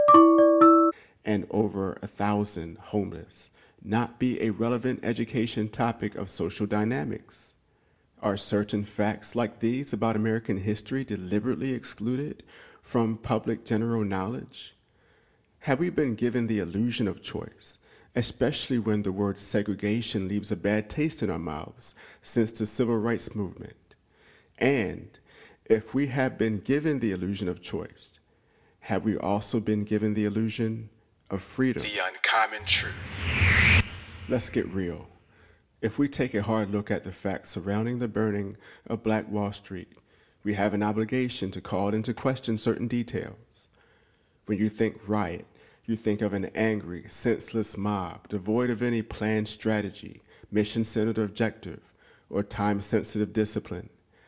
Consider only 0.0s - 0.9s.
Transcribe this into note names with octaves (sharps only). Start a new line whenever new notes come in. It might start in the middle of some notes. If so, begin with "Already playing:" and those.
Already playing: D5
D6
E4 C#6
D5
E4 E6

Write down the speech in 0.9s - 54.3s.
and over a thousand homeless, not be a relevant education topic of social dynamics? Are certain facts like these about American history deliberately excluded from public general knowledge? Have we been given the illusion of choice, especially when the word segregation leaves a bad taste in our mouths since the civil rights movement? And if we have been given the illusion of choice, have we also been given the illusion of freedom? The uncommon truth. Let's get real. If we take a hard look at the facts surrounding the burning of Black Wall Street, we have an obligation to call into question certain details. When you think riot, you think of an angry, senseless mob devoid of any planned strategy, mission centered objective, or time sensitive discipline.